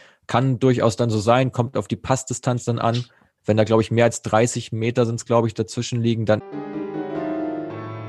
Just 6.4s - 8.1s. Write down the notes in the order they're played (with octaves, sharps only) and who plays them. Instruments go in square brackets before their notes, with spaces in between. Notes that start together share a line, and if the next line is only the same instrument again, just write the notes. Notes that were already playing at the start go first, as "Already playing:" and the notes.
Already playing: [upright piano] G3 G4
[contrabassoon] D3 [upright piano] G#3 G#4
[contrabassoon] D#3 [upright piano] G3 G4
[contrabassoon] D#3 [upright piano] F#3 F#4
[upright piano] E4
[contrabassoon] D#3 [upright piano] F3 F4
[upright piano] A2 A3